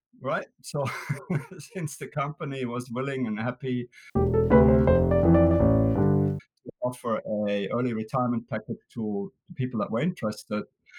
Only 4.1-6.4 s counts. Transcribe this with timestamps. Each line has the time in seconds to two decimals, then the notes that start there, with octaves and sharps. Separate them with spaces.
4.15 E1 G4
4.34 A4
4.50 D2 B4
4.54 C3
4.68 C5
4.87 F1 C5
5.11 D5
5.23 F2 E3
5.34 D5
5.51 D5
5.60 A1
5.95 G2 D3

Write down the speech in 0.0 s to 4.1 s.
right so since the company was willing and happy